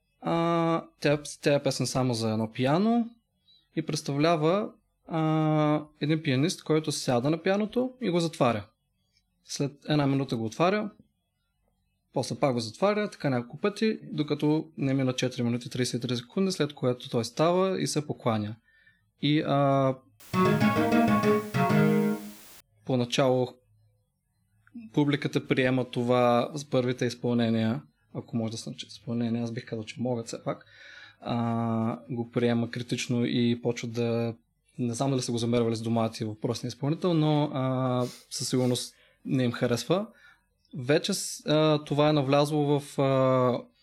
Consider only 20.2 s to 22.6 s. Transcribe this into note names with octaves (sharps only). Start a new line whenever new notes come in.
F#3
D#3 G#3
G#3 C#4
A#3 D#4
A#3 D#4
G#3 C#4
G#3 C#4
C#3 F#3
D#3 G#3